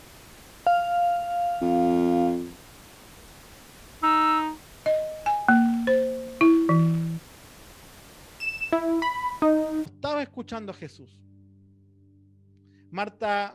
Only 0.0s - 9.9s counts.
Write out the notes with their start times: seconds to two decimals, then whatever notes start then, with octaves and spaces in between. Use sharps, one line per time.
0.67 F5
1.61 F2
4.03 D#4 E6
4.86 D#5
5.26 G#5
5.49 A#3
5.87 C5
6.41 E4
6.69 E3
8.40 E7
8.72 E4
9.02 B5
9.42 D#4